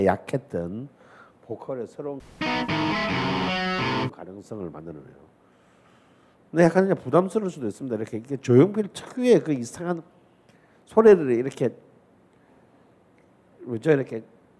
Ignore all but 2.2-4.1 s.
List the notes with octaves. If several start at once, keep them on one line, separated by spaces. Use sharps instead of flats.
B3 D#4
A2 D#3
G#3 E5
F#2 C3
F#3
A2 C3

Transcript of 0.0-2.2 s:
약했던 보컬의 새로운